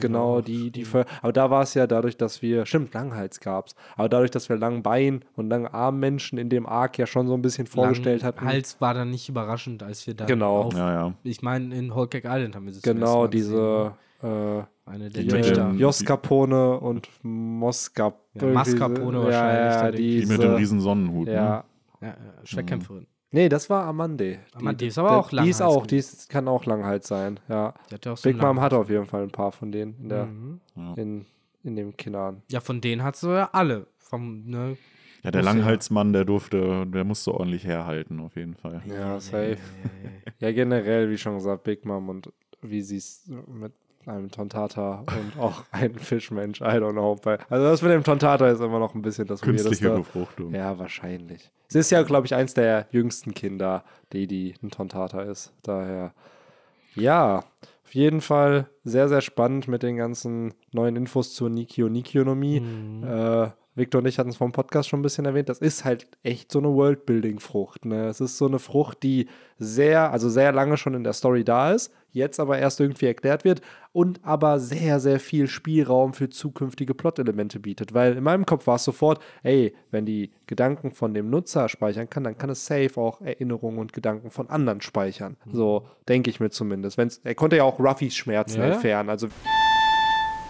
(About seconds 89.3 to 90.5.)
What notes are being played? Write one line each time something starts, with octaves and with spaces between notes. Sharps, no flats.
A5